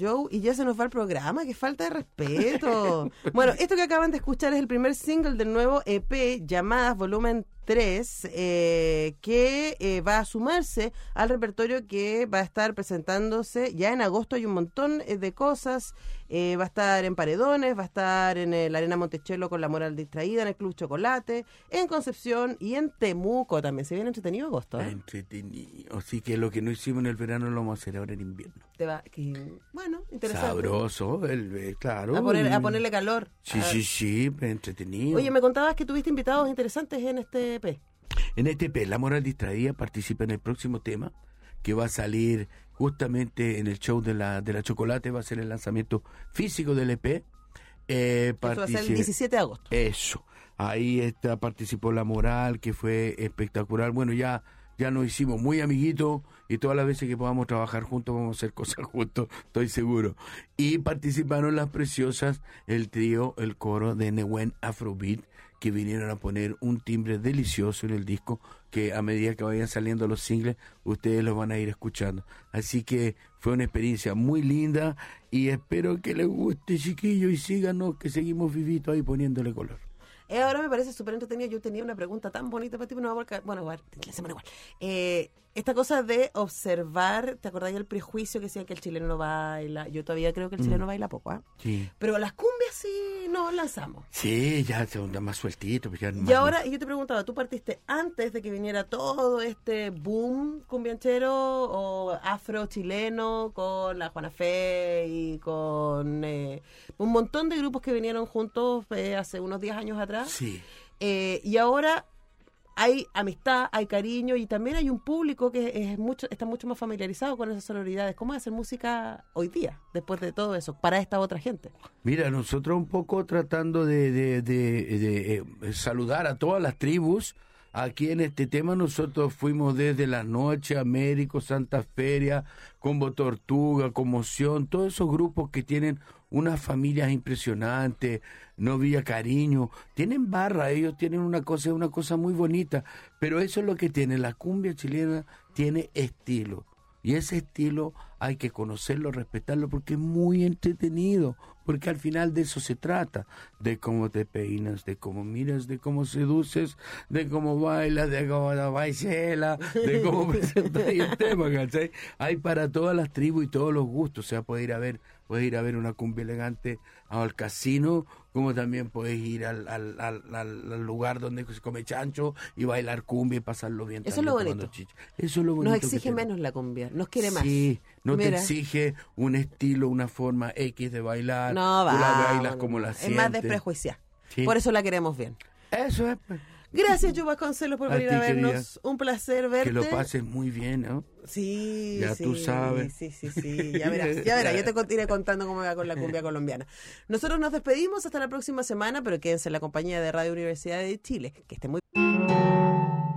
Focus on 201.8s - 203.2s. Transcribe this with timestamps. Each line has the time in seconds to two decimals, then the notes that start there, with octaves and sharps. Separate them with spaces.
201.95 G#3 F4 E7
202.12 F#3
202.28 D3 E3 A#3 F#4 G4 A5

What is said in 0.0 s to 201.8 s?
Joe y ya se nos va el programa, qué falta de respeto. bueno, esto que acaban de escuchar es el primer single del nuevo EP, Llamadas Volumen 3, eh, que eh, va a sumarse al repertorio que va a estar presentándose. Ya en agosto hay un montón eh, de cosas. Eh, va a estar en Paredones, va a estar en el Arena Monticello con La Moral Distraída, en el Club Chocolate, en Concepción y en Temuco también. Se viene entretenido agosto. Entretenido. Así que lo que no hicimos en el verano lo vamos a hacer ahora en invierno. Te va, que, bueno, interesante. Sabroso, el, claro. A, poner- a ponerle calor. Sí, A- sí, sí, entretenido. Oye, me contabas que tuviste invitados interesantes en este Este EP, La Moral Distraída participa en el próximo tema que va a salir justamente en el show de la, de la Chocolate, va a ser el lanzamiento físico del EP. Eh, va a ser el partici- 17 de agosto. Eso. Ahí está, participó La Moral, que fue espectacular. Bueno, ya, ya nos hicimos muy amiguitos y todas las veces que podamos trabajar juntos vamos a hacer cosas juntos, estoy seguro. Y participaron las preciosas, el trío, el coro de Newen Afrobeat, que vinieron a poner un timbre delicioso en el disco que a medida que vayan saliendo los singles ustedes los van a ir escuchando. Así que fue una experiencia muy linda y espero que les guste chiquillos y síganos que seguimos vivitos ahí poniéndole color. Eh, ahora me parece súper entretenido. Yo tenía una pregunta tan bonita para ti, pero no va a Bueno, la semana igual. Eh, esta cosa de observar, ¿te acordás del prejuicio que decían que el chileno no baila? Yo todavía creo que el chileno baila poco, ¿ah? Sí. Pero las cumbias sí nos lanzamos. Sí, ya se onda más sueltito. pues ya Y más- ahora, yo te preguntaba, ¿tú partiste antes de que viniera todo este boom cumbianchero o afro chileno con la Juana Fe y con eh, un montón de grupos que vinieron juntos eh, hace unos 10 años atrás? Sí. Eh, y ahora, hay amistad, hay cariño y también hay un público que es mucho, está mucho más familiarizado con esas sonoridades. ¿Cómo hacer música hoy día, después de todo eso, para esta otra gente? Mira, nosotros un poco tratando de, de- de- de, eh, saludar a todas las tribus. Aquí en este tema nosotros fuimos desde La Noche, Américo, Santa Feria, Combo Tortuga, Conmoción, todos esos grupos que tienen unas familias impresionantes, Novia Cariño, tienen barra, ellos tienen una cosa, una cosa muy bonita, pero eso es lo que tiene, la cumbia chilena tiene estilo. Y ese estilo hay que conocerlo, respetarlo, porque es muy entretenido, porque al final de eso se trata, de cómo te peinas, de cómo miras, de cómo seduces, de cómo bailas, de cómo la baisela, de cómo presentas el tema, ¿cachai? Hay para todas las tribus y todos los gustos, o sea, puedes ir a ver, puedes ir a ver una cumbia elegante al casino, como también puedes ir al, al, al, lugar donde se come chancho y bailar cumbia y pasarlo bien. Eso es lo bonito. Eso es lo bonito. Nos exige menos la cumbia, nos quiere más. Sí, no Mira. te exige un estilo, una forma X de bailar. No, Tú la va. bailas como la Es sientes. más desprejuiciada. Sí. Por eso la queremos bien. Eso es. pues. Gracias, Yuba Concelos, por A venir a vernos. Un placer verte. Que lo pases muy bien, ¿no? Sí, Ya sí, tú sabes. Sí, sí, sí. Ya verás, ya verás. Yo te continuaré contando cómo me va con la cumbia colombiana. Nosotros nos despedimos hasta la próxima semana, pero quédense en la compañía de Radio Universidad de Chile. Que estén muy